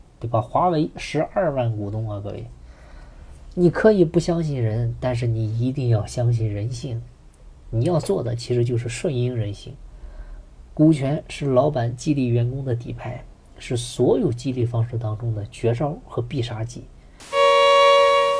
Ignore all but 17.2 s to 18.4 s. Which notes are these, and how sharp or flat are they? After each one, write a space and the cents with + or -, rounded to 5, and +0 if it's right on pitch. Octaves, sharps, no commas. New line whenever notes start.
A#4 +25 C#5 +15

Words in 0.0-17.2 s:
对吧？华为十二万股东啊，各位。你可以不相信人，但是你一定要相信人性。你要做的其实就是顺应人性。股权是老板激励员工的底牌，是所有激励方式当中的绝招和必杀技。